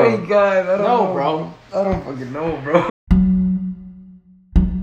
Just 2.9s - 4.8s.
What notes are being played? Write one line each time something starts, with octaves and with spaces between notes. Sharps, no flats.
F#3
F#3